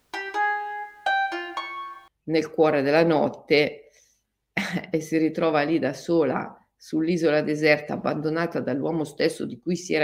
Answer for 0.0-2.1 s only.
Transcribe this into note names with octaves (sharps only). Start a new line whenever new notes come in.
G4
G#4
G5
F4
C#6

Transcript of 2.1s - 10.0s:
nel cuore della notte e si ritrova lì da sola sull'isola deserta abbandonata dall'uomo stesso di cui si era